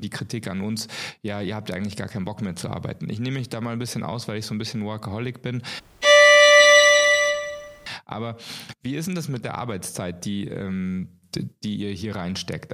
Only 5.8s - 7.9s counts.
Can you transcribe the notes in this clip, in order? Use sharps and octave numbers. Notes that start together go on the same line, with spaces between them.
D5 B6